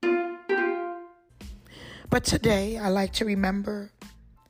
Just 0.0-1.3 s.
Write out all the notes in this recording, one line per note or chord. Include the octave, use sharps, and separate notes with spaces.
F4
G4
F4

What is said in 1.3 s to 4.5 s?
But today, I like to remember